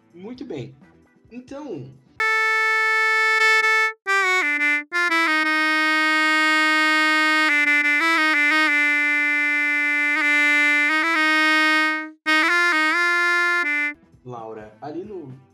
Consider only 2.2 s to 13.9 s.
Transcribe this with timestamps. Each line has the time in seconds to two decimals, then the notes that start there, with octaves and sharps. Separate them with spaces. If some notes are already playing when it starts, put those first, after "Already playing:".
Already playing: A4
3.40 A4
3.63 A4
4.08 G4
4.25 F#4
4.42 D4
4.59 D4
4.93 F4
5.10 E4
5.27 D#4
5.45 D#4
7.49 D4
7.66 D4
7.83 D4
8.00 E4
8.17 D#4
8.34 D4
8.51 D#4
8.69 D4
10.17 D#4
10.22 D4
10.90 D#4
11.03 E4
11.15 D#4
12.27 D#4
12.43 E4
12.49 F4
12.73 D#4
12.95 F4
13.64 D4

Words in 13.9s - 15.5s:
Laura, ali no,